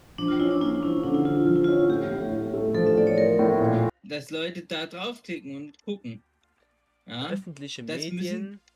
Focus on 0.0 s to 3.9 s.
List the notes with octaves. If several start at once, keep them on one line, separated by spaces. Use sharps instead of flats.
F3 D4
F4
C#4 E4
D4
A#3 E4
F3 C#4
D3 D4
E4
F3 F4
F4
F3 F4
E4
F4
C#4
A2 G4
A2
A2
A3
F3 A4
E5
A2 D5
C#5
A3 A#4
A2
A#2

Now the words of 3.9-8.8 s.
dass Leute da draufklicken und gucken. Ja, öffentliche das Medien,